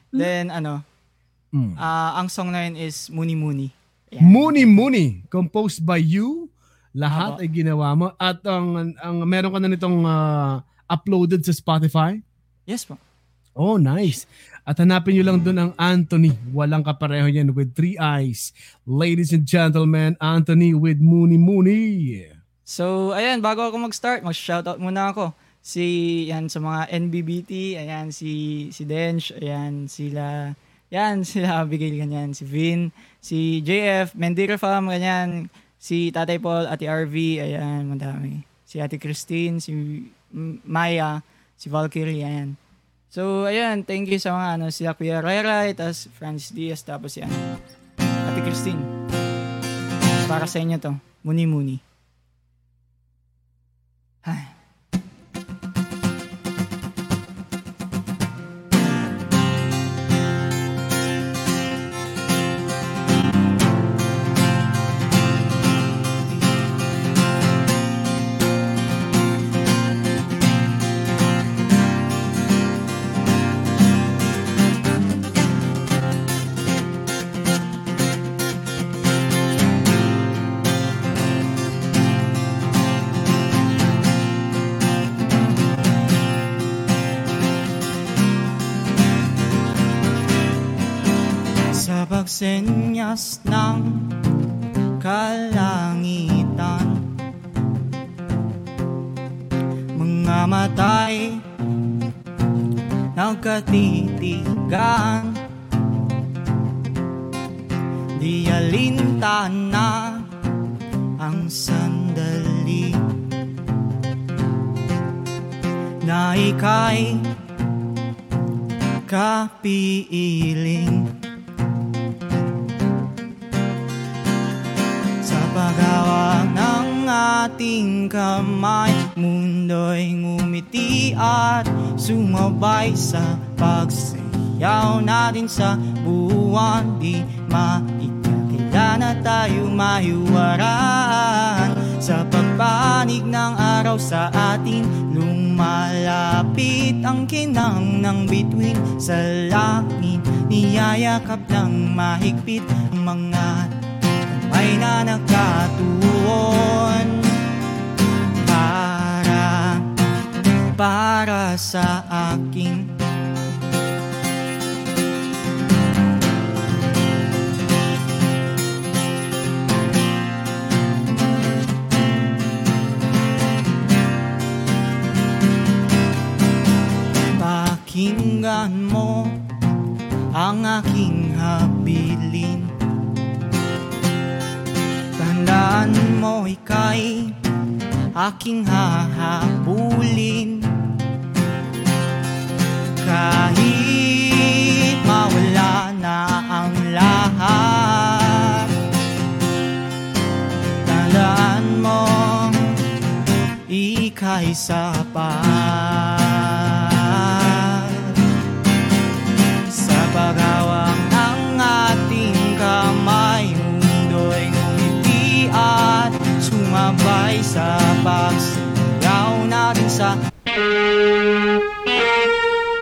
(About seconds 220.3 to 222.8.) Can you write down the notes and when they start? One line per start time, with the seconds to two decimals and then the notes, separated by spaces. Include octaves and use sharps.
220.47 A#3
220.56 G#3 G#4
221.87 B3
221.98 A#3 A#4